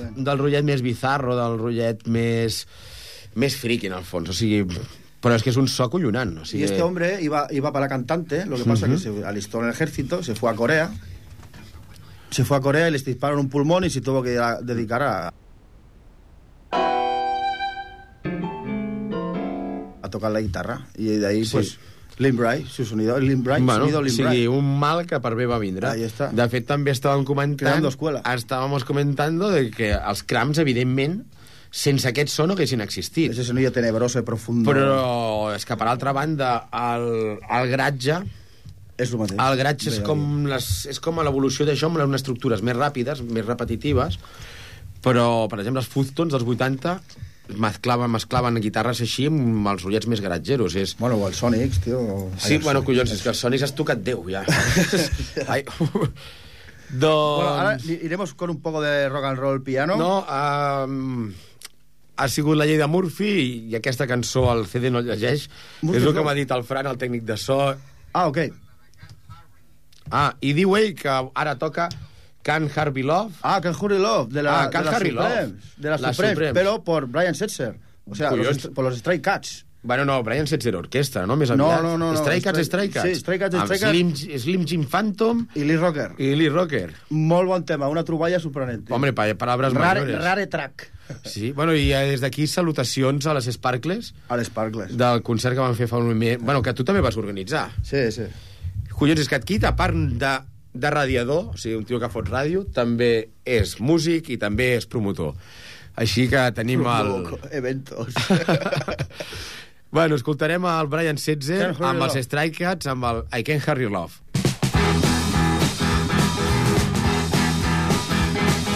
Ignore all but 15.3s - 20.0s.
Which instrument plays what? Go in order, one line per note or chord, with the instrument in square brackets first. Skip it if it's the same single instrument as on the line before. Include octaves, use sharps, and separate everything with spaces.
[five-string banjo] B3 E4 F#4 [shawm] G5
[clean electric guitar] D#3 F3
A3 G4 A5
C3 G#3 A3
F3 E4 A#4 C5
G3 B3 C#4 E4 F4 A4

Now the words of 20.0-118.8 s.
a tocar la guitarra. Y de ahí, Sí. pues, Lynn Bray, su sonido, Lynn Bray, Bueno, sonido o Lynn sigui, un mal que per bé va vindre. Ahí está. De fet, també estàvem comentant... Estàvem comentando de que els crams, evidentment, sense aquest so no haguessin existit. Ese sonido tenebroso y profundo. Però és que, per altra banda, el, el gratge es lo mateix. El gratge és com, les, és com l'evolució d'això amb unes estructures més ràpides, més repetitives, però, per exemple, els Fuztons dels 80 mesclaven, mesclaven guitarres així amb els ullets més garatgeros. És... Bueno, o el Sonics, tío. Sí, Ai, bueno, collons, és que els Sonics has tocat Déu, ja. Ai. doncs... Bueno, ahora iremos con un poco de rock and roll piano. No, um, ha sigut la llei de Murphy i, aquesta cançó el CD no llegeix. Murphy és el que m'ha dit el Fran, el tècnic de so. Ah, ok. Ah, i diu ell que ara toca Can't Harvey Love. Ah, Can Hurry Love, de, la, Ah, Can de Hurry Love. Supremes. De las Las Supremes, Supremes. pero por Brian Setzer. O sea, Collons. los, por los Stray Cats. Bueno, no, Brian Setzer Orquestra, no? Més No, aviat. no, no, no, Stray Cats, Stray- Cats. sí, Stray Cats, Stray Cats. Slim, Slim Jim Phantom I Lee Rocker. i Lee Rocker. Molt bon tema, una troballa sorprenent. Hombre, pa palabras rare, mayores. rare track. Sí, bueno, i eh, des d'aquí salutacions a les Sparkles A les Sparkles. del concert que van fer fa un mes. Bueno, que tu també vas organitzar. Sí, sí. Collons, és que aquí, a part de, de radiador, o sigui, un tio que fot ràdio, també és músic i també és promotor. Així que tenim el... Eventos. bueno, escoltarem el Brian Setzer amb els. Stray Cats, amb el I Can't Hurry Love.